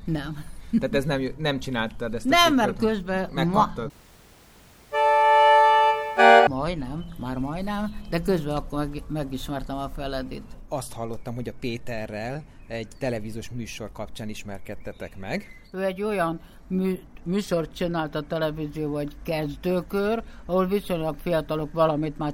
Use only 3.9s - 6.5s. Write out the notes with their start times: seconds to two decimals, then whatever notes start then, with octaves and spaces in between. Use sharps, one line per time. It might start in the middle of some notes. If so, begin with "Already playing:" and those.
4.93 A4 D5
6.18 A#3 G4 D5 F#5 G#5